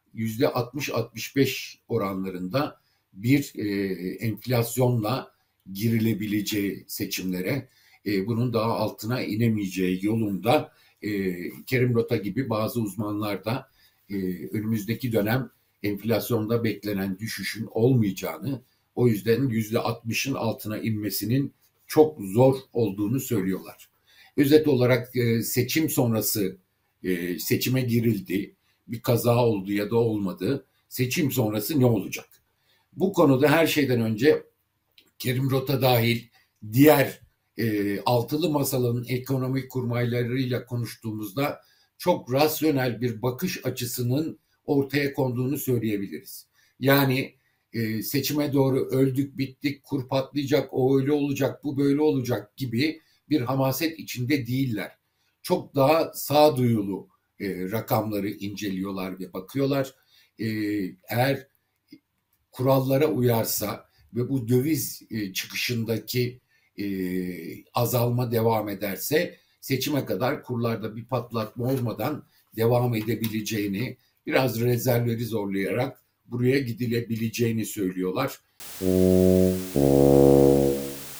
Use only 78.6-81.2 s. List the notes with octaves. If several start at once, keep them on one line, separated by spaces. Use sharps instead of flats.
F#2
C#2